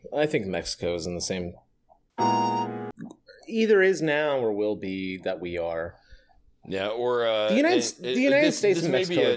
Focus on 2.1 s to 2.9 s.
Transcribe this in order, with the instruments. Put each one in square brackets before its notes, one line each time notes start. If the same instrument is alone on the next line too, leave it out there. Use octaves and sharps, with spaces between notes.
[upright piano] A#2 G#3 B3 E4 G#4 [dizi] A#5